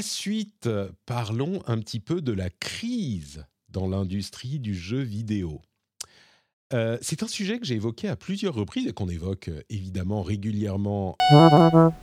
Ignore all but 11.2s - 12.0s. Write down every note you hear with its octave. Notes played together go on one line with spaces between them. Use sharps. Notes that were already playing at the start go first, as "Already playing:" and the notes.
Already playing: F#5
D3
E3
D3
F#3
E3
E3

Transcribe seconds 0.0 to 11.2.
suite, parlons un petit peu de la crise dans l'industrie du jeu vidéo. Euh, c'est un sujet que j'ai évoqué à plusieurs reprises et qu'on évoque euh, évidemment régulièrement